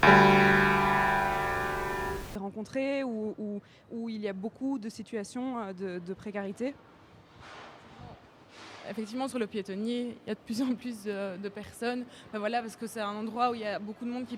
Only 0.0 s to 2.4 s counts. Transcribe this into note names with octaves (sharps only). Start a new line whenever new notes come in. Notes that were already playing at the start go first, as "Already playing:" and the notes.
D2 G3